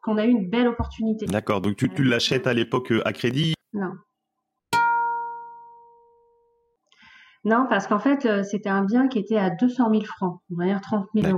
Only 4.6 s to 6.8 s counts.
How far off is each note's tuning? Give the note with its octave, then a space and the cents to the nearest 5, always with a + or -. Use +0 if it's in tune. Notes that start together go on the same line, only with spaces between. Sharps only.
A#4 +15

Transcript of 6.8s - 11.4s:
Non, parce qu'en fait, c'était un bien qui était à 200 000 francs, on va dire 30 000 euros.